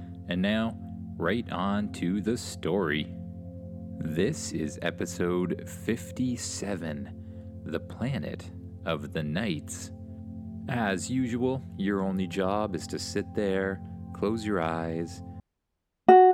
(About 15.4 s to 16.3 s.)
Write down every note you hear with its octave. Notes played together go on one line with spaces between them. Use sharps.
F#4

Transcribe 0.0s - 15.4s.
And now, right on to the story. This is episode 57 The Planet of the Knights. As usual, your only job is to sit there, close your eyes,